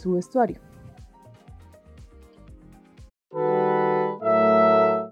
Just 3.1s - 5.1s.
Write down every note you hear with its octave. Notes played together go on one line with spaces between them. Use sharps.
D#3 G3 F#4 A4 B4
A2 F#3 A3 A#4 E5